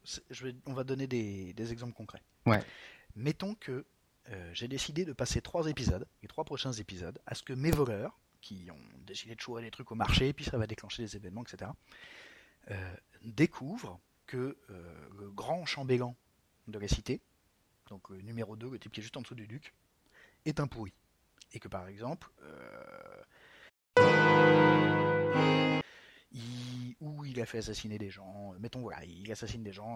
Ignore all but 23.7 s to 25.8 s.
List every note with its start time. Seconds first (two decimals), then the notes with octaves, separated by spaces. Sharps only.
23.97 G#2 D#3 F3 B4
25.31 D#3 C4 G#4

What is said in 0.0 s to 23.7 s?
c'est- je vais, on va donner des, des exemples concrets. Ouais. Mettons que euh, j'ai décidé de passer trois épisodes, les trois prochains épisodes, à ce que mes voleurs, qui ont décidé de chourer des trucs au marché, puis ça va déclencher des événements, etc., euh, découvrent que euh, le grand chambellan de la cité, donc le numéro 2, le type qui est juste en dessous du duc, est un pourri. Et que par exemple, euh,